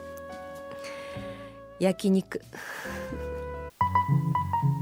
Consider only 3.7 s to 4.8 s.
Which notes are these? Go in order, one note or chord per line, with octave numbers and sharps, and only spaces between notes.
F#2 B5
B5
C#3 E3
F#2 B5
A#5
C#3 E3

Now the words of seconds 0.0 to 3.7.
焼肉。